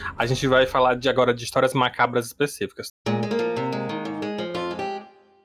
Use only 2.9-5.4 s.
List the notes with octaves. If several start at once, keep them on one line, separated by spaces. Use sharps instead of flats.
A#2 G#3
G#3
A#3
F3
C3
G#3
D#3
G#2
G#3
F3
F2 F4
G#3
G4